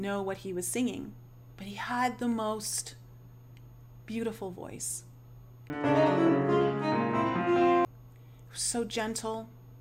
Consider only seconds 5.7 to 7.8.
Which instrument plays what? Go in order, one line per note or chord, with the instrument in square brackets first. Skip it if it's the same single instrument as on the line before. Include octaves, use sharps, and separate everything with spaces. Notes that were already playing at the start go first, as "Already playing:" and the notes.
Already playing: [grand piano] D3
[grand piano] C#3 [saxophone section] D4
[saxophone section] D#4
[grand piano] F#3 [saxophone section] D4
[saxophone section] E4
[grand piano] C#3
[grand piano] G#3 [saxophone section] F4
[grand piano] G#3
[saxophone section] D#4
[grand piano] A#2
[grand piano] C4 [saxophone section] E4
[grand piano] F3
[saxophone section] F4
[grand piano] C4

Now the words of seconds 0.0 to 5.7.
know what he was singing. But he had the most beautiful voice.